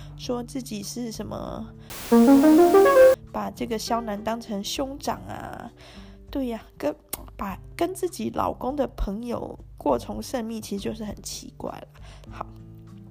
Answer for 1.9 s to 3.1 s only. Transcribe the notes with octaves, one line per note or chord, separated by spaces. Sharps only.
A#3
C#4
D#4
F4
G4
C#5
C5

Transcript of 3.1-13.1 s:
把这个肖楠当成兄长啊？对呀，跟把跟自己老公的朋友过从甚密，其实就是很奇怪了。好，